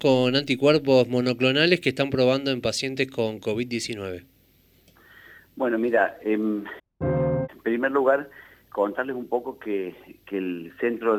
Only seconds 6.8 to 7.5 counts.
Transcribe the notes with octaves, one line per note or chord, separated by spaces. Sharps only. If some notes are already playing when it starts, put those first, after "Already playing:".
D#2 C#3 F#3 C5
C5
C3